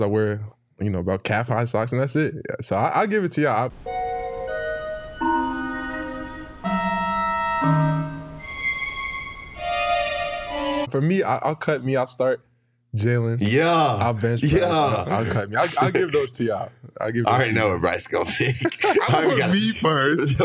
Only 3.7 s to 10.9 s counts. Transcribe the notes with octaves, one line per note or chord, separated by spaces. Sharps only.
A#4 C5 F#5
D#5 F#6
C4 D#4 E4 A#5 C6
F#3 G3 E5 A#5
D#3 C#4 D#4
C#6 C7
D5 D#5 F5
C#4 D4 B5